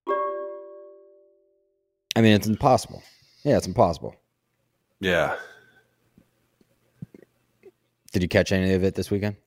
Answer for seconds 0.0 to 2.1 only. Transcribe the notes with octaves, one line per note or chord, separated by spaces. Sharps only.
F4 G4 D5